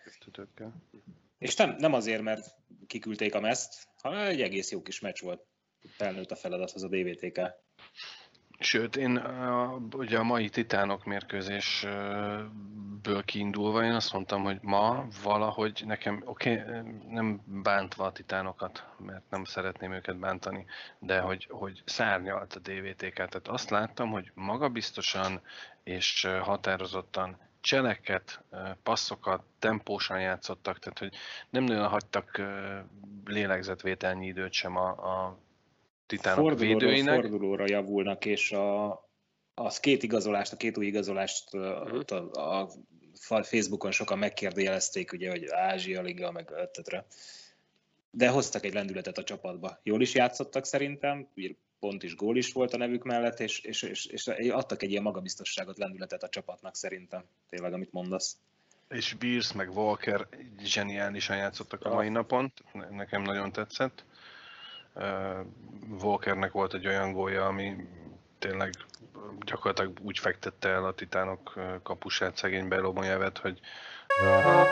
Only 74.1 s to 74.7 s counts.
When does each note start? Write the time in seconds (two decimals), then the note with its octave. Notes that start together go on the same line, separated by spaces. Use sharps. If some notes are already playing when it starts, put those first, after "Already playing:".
Already playing: C#5
74.19 G2
74.41 D3 F3